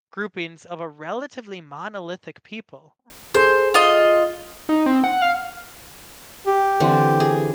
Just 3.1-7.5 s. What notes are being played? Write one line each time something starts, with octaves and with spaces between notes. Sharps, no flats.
G#4 A4 C5
F4 D#5
D#4
C4
F#5
F5
G4
D3 E3 C4
G#4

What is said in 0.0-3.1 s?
groupings of a relatively monolithic people.